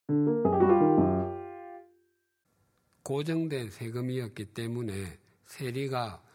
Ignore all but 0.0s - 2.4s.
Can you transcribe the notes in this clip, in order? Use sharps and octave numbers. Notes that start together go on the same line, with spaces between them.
D3
A#3
F#2 G#4
G4
G3 F#4
F4 G4
D#3
F#2